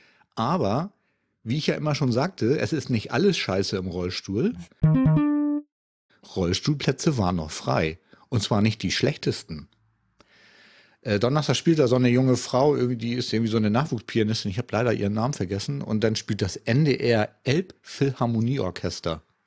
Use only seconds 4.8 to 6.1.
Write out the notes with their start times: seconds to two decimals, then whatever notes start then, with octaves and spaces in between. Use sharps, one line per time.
4.83 D#3
4.94 C4
5.05 D#3
5.16 D4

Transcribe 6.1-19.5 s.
Rollstuhlplätze waren noch frei. Und zwar nicht die schlechtesten. Äh, Donnerstag spielt da so eine junge Frau, irgendwie, die ist irgendwie so eine Nachwuchspianistin, ich habe leider ihren Namen vergessen. Und dann spielt das NDR Elbphilharmonieorchester.